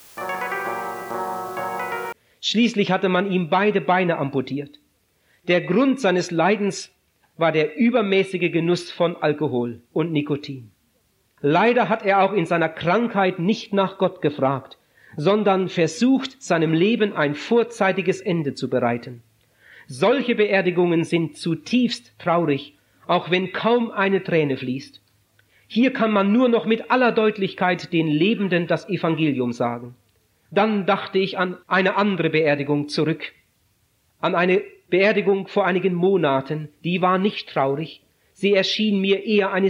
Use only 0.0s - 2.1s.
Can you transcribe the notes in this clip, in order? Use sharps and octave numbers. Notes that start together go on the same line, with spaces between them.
A#2 F#3 D5
C#5
B4
G4
A#2 F#3
A#2 F#3
A#2 F#3 C#5
B4
A#4